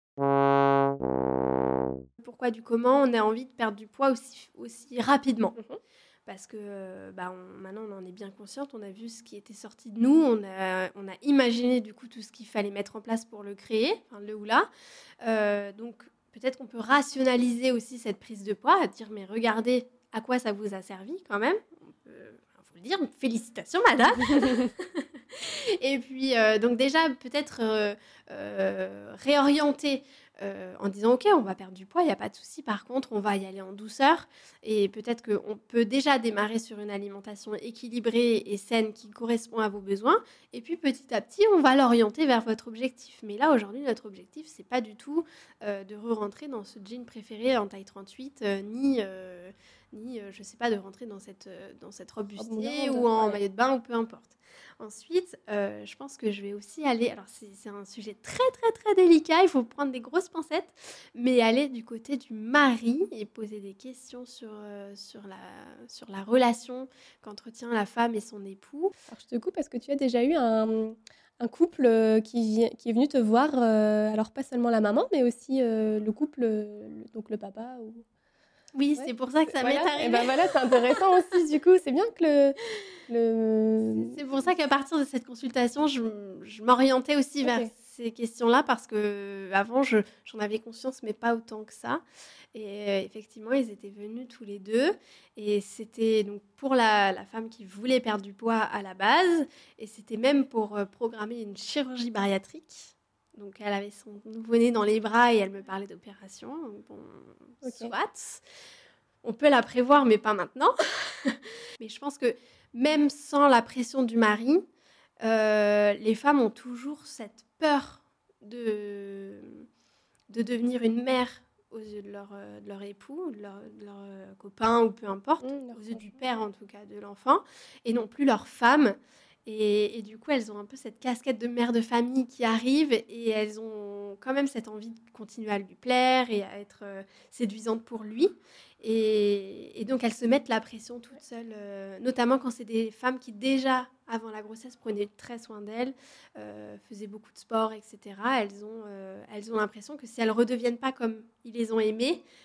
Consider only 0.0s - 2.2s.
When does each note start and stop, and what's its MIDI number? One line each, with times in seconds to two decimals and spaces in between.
0.19 0.91 49
1.01 2.00 36